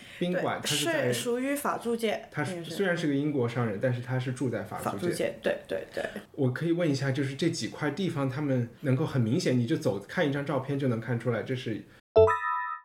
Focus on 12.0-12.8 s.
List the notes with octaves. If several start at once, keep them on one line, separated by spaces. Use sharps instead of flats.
F#2 A4 E5
B5 D#6 E6 A6 A#6